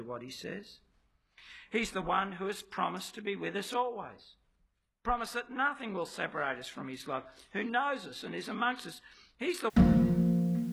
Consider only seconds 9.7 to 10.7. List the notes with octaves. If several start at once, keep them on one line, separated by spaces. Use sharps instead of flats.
F3 A#3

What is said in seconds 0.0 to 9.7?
what he says. He's the one who has promised to be with us always. Promise that nothing will separate us from his love, who knows us and is amongst us. He's the